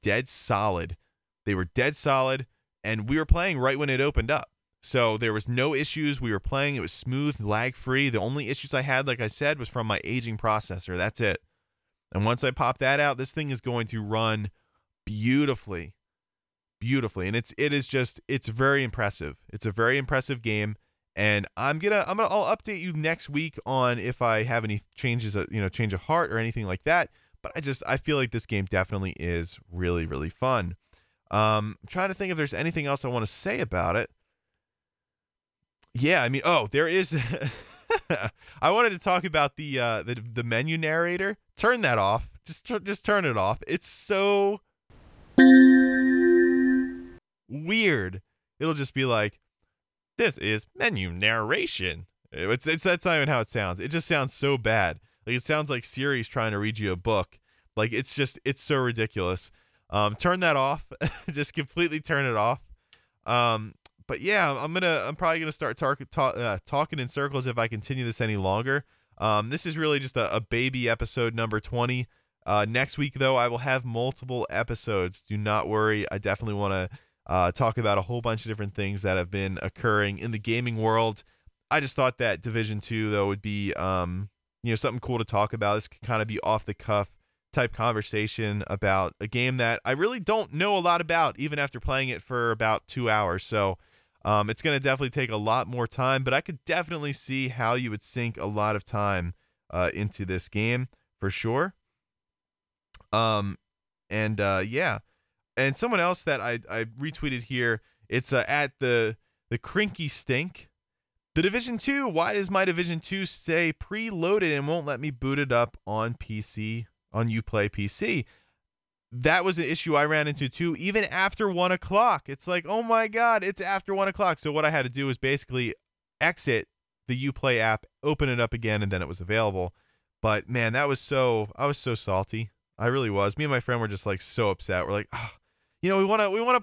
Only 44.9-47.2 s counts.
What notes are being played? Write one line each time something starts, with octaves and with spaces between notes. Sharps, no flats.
C4 F4 G6 A6 A#6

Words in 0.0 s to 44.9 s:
dead solid. They were dead solid, and we were playing right when it opened up. So there was no issues. We were playing. It was smooth, lag free. The only issues I had, like I said, was from my aging processor. That's it. And once I pop that out, this thing is going to run beautifully beautifully and it's it is just it's very impressive it's a very impressive game and i'm gonna i'm gonna i'll update you next week on if i have any changes you know change of heart or anything like that but i just i feel like this game definitely is really really fun. Um i'm trying to think if there's anything else i want to say about it. Yeah i mean oh there is i wanted to talk about the uh the, the menu narrator. Turn that off. Just just turn it off. It's so